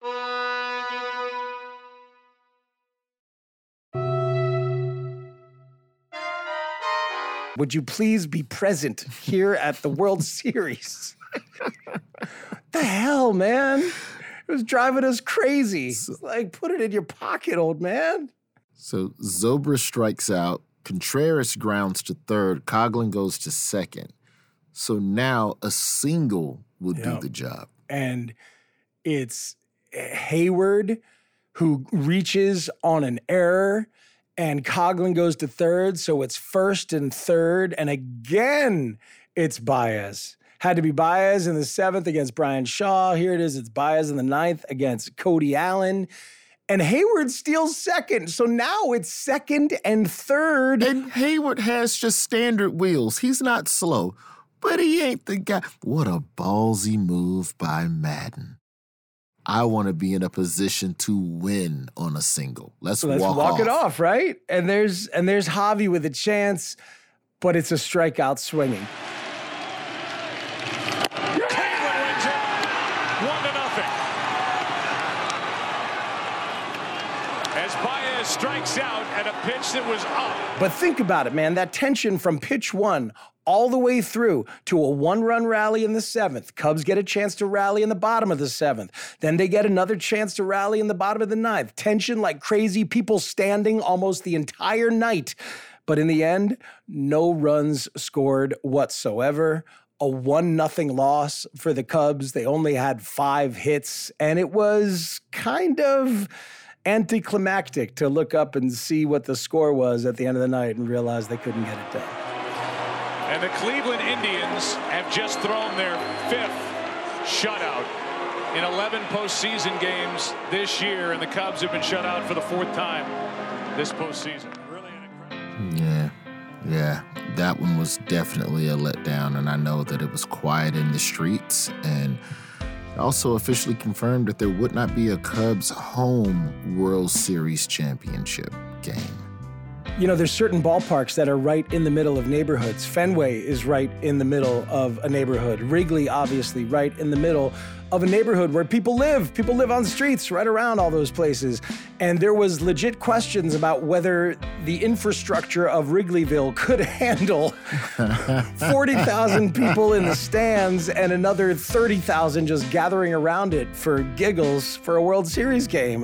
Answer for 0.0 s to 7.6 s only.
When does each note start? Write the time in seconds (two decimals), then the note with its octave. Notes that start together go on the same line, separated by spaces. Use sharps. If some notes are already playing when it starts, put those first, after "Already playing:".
0.04 B3 B4
3.95 C3 F#4 E5
6.13 D#4 F4 F5
6.45 D#5 G5 A#5 B5
6.81 A4 A#4 C5 D#5 A#5 C6
7.09 D4 F4 F#4 G#4 B4 G5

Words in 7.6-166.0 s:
Would you please be present here at the World Series? the hell, man? It was driving us crazy. like, put it in your pocket, old man. So Zobrist strikes out. Contreras grounds to third. Coghlan goes to second. So now a single will yep. do the job. And it's Heyward who reaches on an error, and Coghlan goes to third. So it's first and third. And again, it's Baez. Had to be Baez in the seventh against Bryan Shaw. Here it is. It's Baez in the ninth against Cody Allen. And Heyward steals second. So now it's second and third. And Heyward has just standard wheels. He's not slow but he ain't the guy. What a ballsy move by Maddon. I want to be in a position to win on a single. Let's, Let's walk, walk off. it off, right? And there's and there's Javi with a chance, but it's a strikeout swinging. As Baez strikes out at a pitch that was up. But think about it, man. That tension from pitch one all the way through to a one run rally in the seventh. Cubs get a chance to rally in the bottom of the seventh. Then they get another chance to rally in the bottom of the ninth. Tension like crazy, people standing almost the entire night. But in the end, no runs scored whatsoever. A one nothing loss for the Cubs. They only had five hits, and it was kind of anticlimactic to look up and see what the score was at the end of the night and realize they couldn't get it done. And the Cleveland Indians have just thrown their fifth shutout in 11 postseason games this year, and the Cubs have been shut out for the fourth time this postseason. Really yeah, yeah, that one was definitely a letdown, and I know that it was quiet in the streets, and also officially confirmed that there would not be a Cubs home World Series championship game you know, there's certain ballparks that are right in the middle of neighborhoods. Fenway is right in the middle of a neighborhood. Wrigley, obviously, right in the middle of a neighborhood where people live. People live on streets right around all those places. And there was legit questions about whether the infrastructure of Wrigleyville could handle 40,000 people in the stands and another 30,000 just gathering around it for giggles for a World Series game.